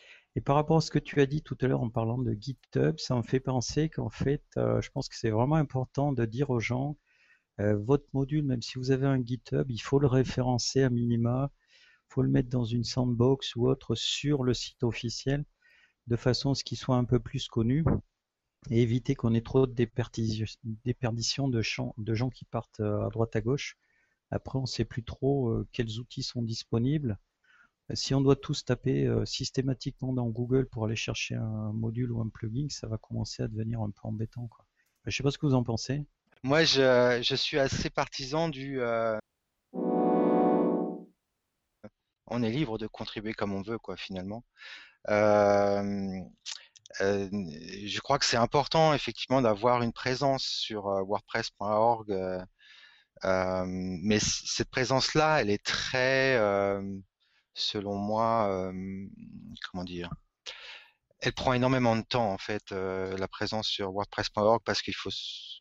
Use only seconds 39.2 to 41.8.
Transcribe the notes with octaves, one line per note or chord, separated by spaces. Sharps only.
F3 F#3 A3 B3 D4 D#4